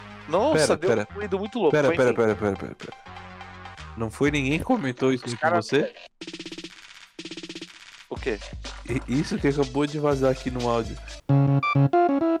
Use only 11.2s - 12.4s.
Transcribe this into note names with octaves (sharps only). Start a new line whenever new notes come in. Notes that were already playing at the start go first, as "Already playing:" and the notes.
C#3
C#3
D6
C#3
F4
C#4
E4